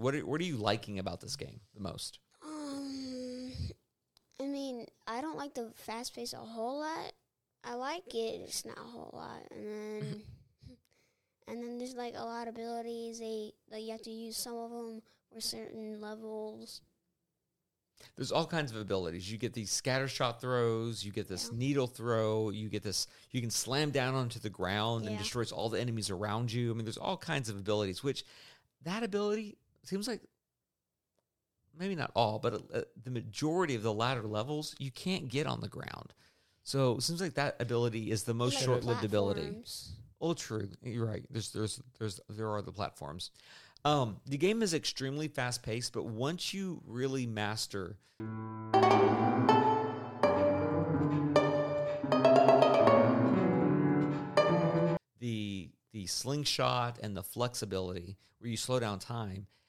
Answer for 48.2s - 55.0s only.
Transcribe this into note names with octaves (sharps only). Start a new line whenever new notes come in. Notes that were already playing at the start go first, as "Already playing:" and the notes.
Already playing: A2
A2 G4
F#4
G#2 G4
A2
A#2
B2
C3
A4
F#2 D5
G2
C#3
D#3
E3
D#3
C#3
D3
D5
C#3
C3 D#5
E5
F5
E5
D#5
D5
A2
A#2 C#5
B2
C3
G3
F#3
E3
C#3
D3
D#3 D5
F3
E3
E3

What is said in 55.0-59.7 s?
the the slingshot and the flexibility, where you slow down time,